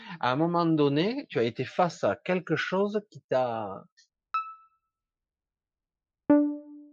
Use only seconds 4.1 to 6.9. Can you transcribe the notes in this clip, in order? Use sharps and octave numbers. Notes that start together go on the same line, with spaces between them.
E6
D4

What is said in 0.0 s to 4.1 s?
À un moment donné, tu as été face à quelque chose qui t'a